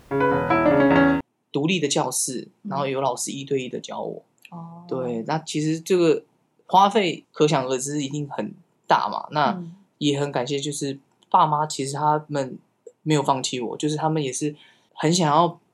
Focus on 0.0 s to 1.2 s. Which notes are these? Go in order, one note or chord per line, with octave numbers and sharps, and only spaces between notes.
C#3
B4
E1
E1 E4
C#3 D4
C#4
E2
C#4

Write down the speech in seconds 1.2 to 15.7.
独立的教室，嗯然后有老师一对一的教我。哦，对，那其实这个花费可想而知，一定很大嘛。那嗯也很感谢，就是爸妈，其实他们没有放弃我，就是他们也是很想要